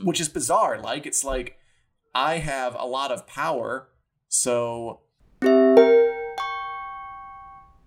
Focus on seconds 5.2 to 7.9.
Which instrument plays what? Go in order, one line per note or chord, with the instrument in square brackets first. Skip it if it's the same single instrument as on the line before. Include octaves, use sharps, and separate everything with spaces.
[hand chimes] C4 G4 E5
[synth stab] A#4 [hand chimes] G5
[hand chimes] G5 C#6